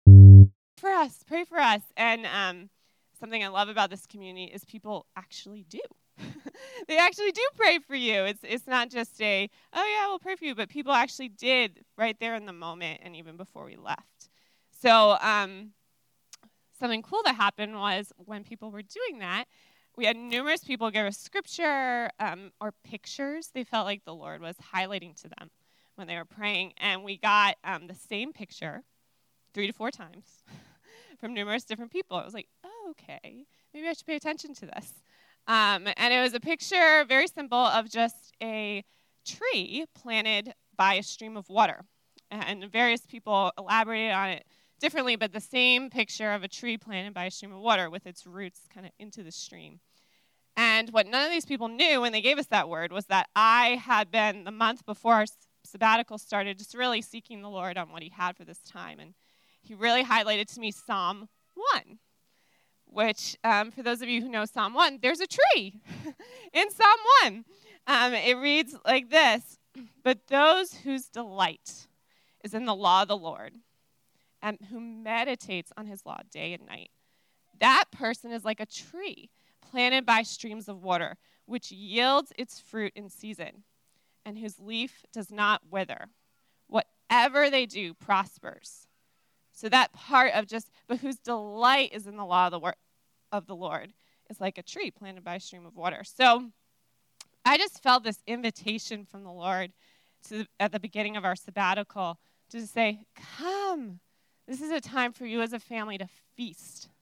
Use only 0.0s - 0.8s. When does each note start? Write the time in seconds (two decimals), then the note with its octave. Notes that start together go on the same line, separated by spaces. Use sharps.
0.07 G2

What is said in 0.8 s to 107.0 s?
for us, pray for us. And um, something I love about this community is people actually do. they actually do pray for you. It's, it's not just a, oh yeah, we'll pray for you, but people actually did right there in the moment and even before we left. So, um, something cool that happened was when people were doing that, we had numerous people give us scripture um, or pictures they felt like the Lord was highlighting to them when they were praying. And we got um, the same picture three to four times from numerous different people. It was like, oh, okay, maybe I should pay attention to this. Um, and it was a picture, very simple, of just a tree planted by a stream of water. And various people elaborated on it differently, but the same picture of a tree planted by a stream of water with its roots kind of into the stream. And what none of these people knew when they gave us that word was that I had been the month before our sabbatical started just really seeking the Lord on what He had for this time. And He really highlighted to me Psalm 1, which, um, for those of you who know Psalm 1, there's a tree in Psalm 1. Um, it reads like this But those whose delight is in the law of the Lord and who meditates on his law day and night, that person is like a tree planted by streams of water, which yields its fruit in season, and whose leaf does not wither. Whatever they do prospers. So that part of just, but whose delight is in the law of the, wor- of the Lord is like a tree planted by a stream of water. So I just felt this invitation from the Lord to, at the beginning of our sabbatical to say, Come. This is a time for you as a family to feast